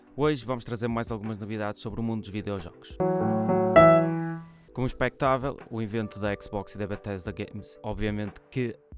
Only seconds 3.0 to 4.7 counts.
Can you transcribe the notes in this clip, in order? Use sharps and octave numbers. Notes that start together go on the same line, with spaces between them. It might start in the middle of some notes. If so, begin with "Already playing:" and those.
Already playing: E3 F#3
A2
F#3
E3 E5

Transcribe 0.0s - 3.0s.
Hoje vamos trazer mais algumas novidades sobre o mundo dos videojogos.